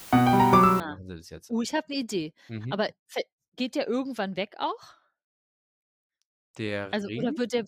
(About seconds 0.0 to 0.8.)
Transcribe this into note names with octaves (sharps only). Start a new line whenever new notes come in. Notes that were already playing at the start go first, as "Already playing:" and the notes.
B2 F#5
G5
G3
A#5
F#3 D6
E6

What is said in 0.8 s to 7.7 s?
Ah. machen sie das jetzt. uh, ich habe eine Idee. Mhm. Aber geht der irgendwann weg auch? Der Also, Ring, oder wird der,